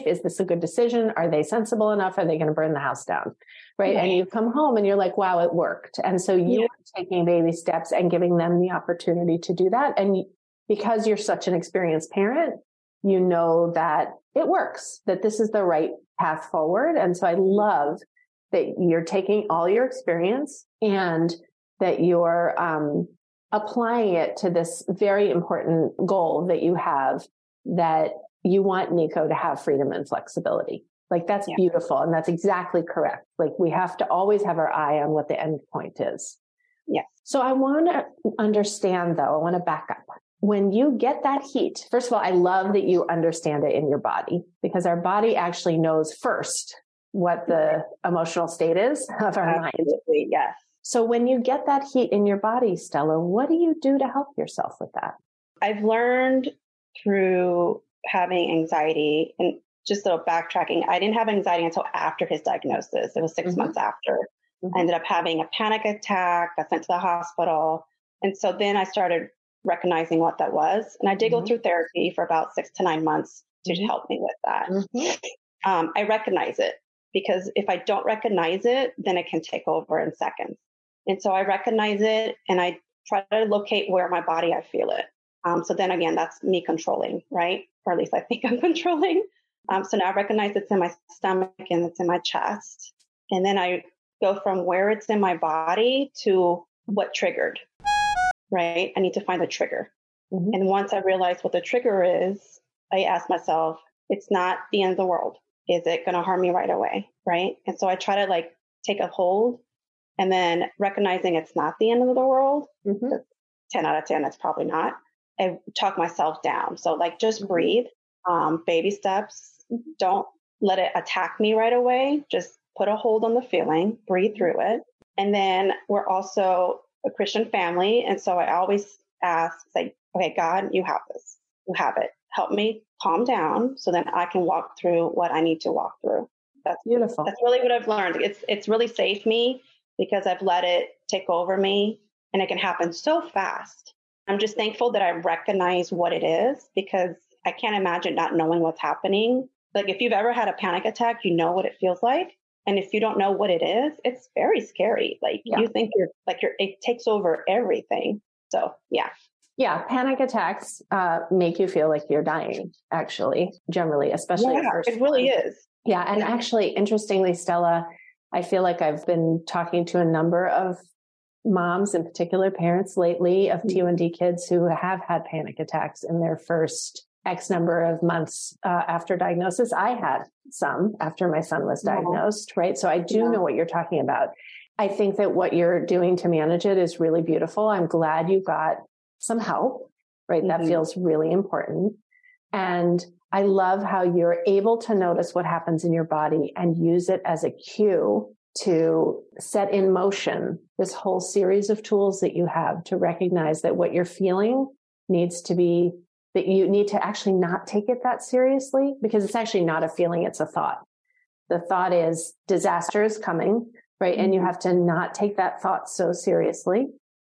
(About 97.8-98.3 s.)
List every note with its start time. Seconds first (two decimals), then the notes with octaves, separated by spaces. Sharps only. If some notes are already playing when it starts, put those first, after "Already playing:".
97.86 G#5
98.16 F#5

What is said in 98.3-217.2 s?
right? I need to find the trigger. Mm-hmm. And once I realize what the trigger is, I ask myself, it's not the end of the world. Is it going to harm me right away? Right. And so I try to like take a hold and then recognizing it's not the end of the world. Mm-hmm. 10 out of 10, it's probably not. I talk myself down. So like just mm-hmm. breathe, um, baby steps. Mm-hmm. Don't let it attack me right away. Just put a hold on the feeling, breathe through it. And then we're also a Christian family. And so I always ask, say, okay, God, you have this. You have it. Help me calm down so then I can walk through what I need to walk through. That's beautiful. That's really what I've learned. It's it's really saved me because I've let it take over me and it can happen so fast. I'm just thankful that I recognize what it is because I can't imagine not knowing what's happening. Like if you've ever had a panic attack, you know what it feels like. And if you don't know what it is, it's very scary. Like yeah. you think you're like you're, it takes over everything. So yeah. Yeah. Panic attacks, uh, make you feel like you're dying, actually, generally, especially. Yeah, it really time. is. Yeah. And actually, interestingly, Stella, I feel like I've been talking to a number of moms, in particular parents lately of mm-hmm. T1D kids who have had panic attacks in their first X number of months uh, after diagnosis. I had some after my son was diagnosed, yeah. right? So I do yeah. know what you're talking about. I think that what you're doing to manage it is really beautiful. I'm glad you got some help, right? Mm-hmm. That feels really important. And I love how you're able to notice what happens in your body and use it as a cue to set in motion this whole series of tools that you have to recognize that what you're feeling needs to be that you need to actually not take it that seriously because it's actually not a feeling. It's a thought. The thought is disaster is coming, right? And you mm-hmm. have to not take that thought so seriously